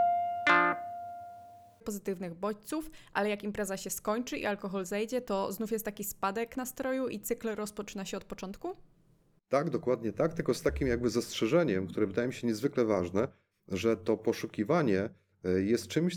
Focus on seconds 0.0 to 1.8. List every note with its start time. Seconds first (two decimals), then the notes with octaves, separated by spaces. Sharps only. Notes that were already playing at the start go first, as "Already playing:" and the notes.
Already playing: F5
0.47 F3 D4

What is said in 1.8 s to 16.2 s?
pozytywnych bodźców, ale jak impreza się skończy i alkohol zejdzie, to znów jest taki spadek nastroju i cykl rozpoczyna się od początku? Tak, dokładnie tak, tylko z takim jakby zastrzeżeniem, które wydaje mi się niezwykle ważne, że to poszukiwanie jest czymś,